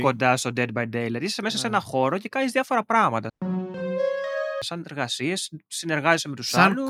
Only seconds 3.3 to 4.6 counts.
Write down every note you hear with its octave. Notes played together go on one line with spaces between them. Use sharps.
F#3
C5
C#5
D#5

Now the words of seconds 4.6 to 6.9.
Σαν εργασίες, συνεργάζεσαι με τους Σαν άλλους.